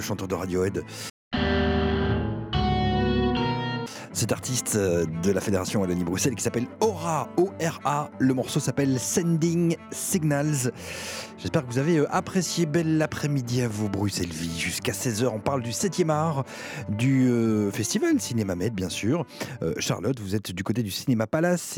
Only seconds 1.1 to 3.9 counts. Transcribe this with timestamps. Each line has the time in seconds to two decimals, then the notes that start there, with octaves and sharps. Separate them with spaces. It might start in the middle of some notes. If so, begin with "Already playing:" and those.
1.34 D#2 G#2 G3 B3
1.98 A#1 A2 G#3
2.54 G1 C#2 G#2 F#4
2.88 A#3 B3
3.37 B2 D#3 A#4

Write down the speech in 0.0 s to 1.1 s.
chanteur de Radiohead,